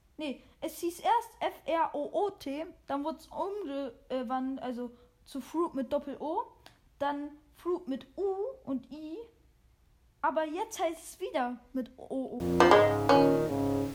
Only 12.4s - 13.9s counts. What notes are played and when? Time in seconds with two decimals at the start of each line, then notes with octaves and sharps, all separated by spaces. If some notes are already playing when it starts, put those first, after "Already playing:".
Already playing: F2 A#2
12.60 F3
12.71 G#2 C#3 G#3
13.09 A#2 D#3 C#4
13.47 G#2 C#3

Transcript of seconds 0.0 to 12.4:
Nee, es hieß erst F-R-O-O-T, dann wurde es umgewandelt, also zu Fruit mit Doppel-O, dann Fruit mit U und I. Aber jetzt heißt es wieder mit O-O.